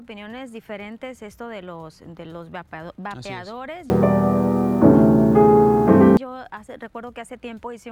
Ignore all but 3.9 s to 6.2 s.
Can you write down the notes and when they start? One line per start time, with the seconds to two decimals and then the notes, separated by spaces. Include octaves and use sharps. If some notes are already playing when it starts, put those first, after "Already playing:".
Already playing: E2 B2 G3 A#3
4.03 D5
4.81 D2 C3 E3 A3 C#4
5.35 G#4
5.87 G2 E3 A3 C4 G4
6.00 G4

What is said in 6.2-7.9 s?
Yo hace- recuerdo que hace tiempo hice